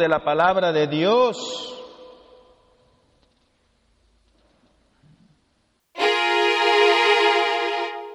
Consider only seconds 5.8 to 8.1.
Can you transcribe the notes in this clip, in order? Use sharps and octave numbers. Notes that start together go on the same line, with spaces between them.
F4 G#4 A#4